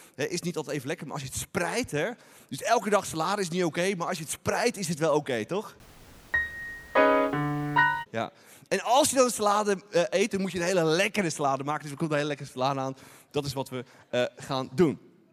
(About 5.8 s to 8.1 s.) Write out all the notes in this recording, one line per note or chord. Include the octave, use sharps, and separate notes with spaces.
A#6
C#4 D#4 G#4 B4 C#5 D#5
D3
A#5 B5 F#6 A#6